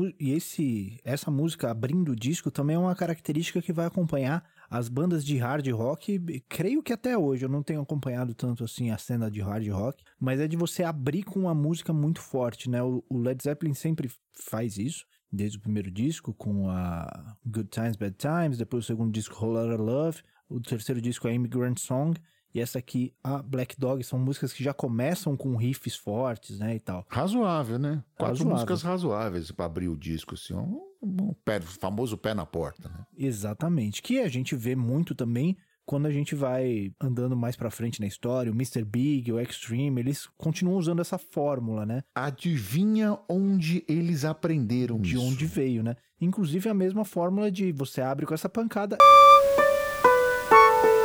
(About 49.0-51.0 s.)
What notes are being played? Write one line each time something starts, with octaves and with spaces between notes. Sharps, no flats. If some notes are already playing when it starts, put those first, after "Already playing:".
Already playing: C#5 D6
D5
B4
A4 C#6
A4